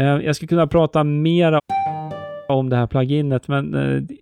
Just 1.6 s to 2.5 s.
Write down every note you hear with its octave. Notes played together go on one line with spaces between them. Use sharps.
G5
D#3
D5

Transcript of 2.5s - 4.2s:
om det här pluginet, men eh,